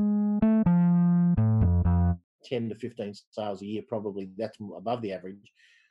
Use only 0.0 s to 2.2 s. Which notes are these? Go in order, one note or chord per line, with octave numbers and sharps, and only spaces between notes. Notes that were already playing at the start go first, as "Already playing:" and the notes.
Already playing: G#3
A3
F3
A2
F2
F2